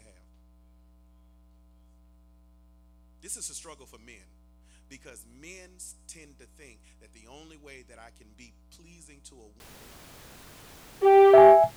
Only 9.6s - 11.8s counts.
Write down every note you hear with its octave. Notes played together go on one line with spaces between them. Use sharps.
G4
E5 G#5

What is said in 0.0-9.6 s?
have. This is a struggle for men. because men tend to think that the only way that I can be pleasing to a